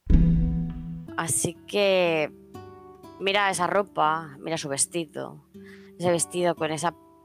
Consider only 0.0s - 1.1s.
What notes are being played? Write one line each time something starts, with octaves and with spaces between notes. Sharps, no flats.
E3 B3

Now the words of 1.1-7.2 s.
Así que mira esa ropa, mira su vestido. Ese vestido con esa